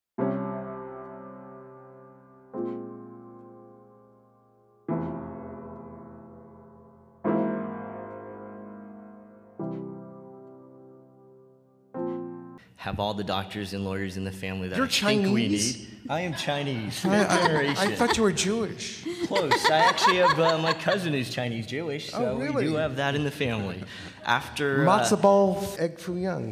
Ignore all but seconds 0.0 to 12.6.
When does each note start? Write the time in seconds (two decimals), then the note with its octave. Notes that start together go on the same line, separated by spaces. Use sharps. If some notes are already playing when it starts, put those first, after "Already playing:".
0.18 C2 C3 G3 C#4
2.54 A#2 G#3 C4
4.88 F1 E2 E3
7.24 G#1 G#2 E3 A#3 E4
9.59 C3 E3 G3
11.94 A#2 F3 C4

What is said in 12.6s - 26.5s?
have all the doctors and lawyers in the family that You're I think we need. I am Chinese, fifth I, generation. I thought you were Jewish. Close. I actually have uh, my cousin who's Chinese Jewish, so Oh, we do have that in the family. After uh, Matzo ball, egg foo young.